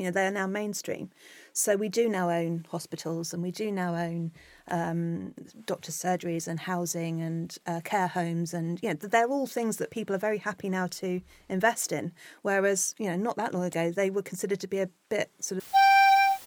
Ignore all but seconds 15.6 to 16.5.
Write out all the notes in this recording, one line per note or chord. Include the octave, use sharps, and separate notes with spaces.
G5